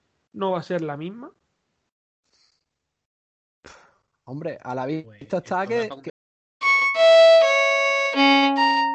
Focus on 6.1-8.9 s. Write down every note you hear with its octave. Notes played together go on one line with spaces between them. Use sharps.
C#6
E5
C#5
C#4
A#5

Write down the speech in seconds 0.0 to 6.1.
no va a ser la misma? Hombre, a la vista Pues, está que,